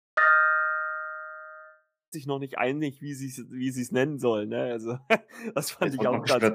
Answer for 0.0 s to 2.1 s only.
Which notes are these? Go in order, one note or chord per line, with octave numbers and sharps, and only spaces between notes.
D#5 D#6 F6 G6 A6 A#6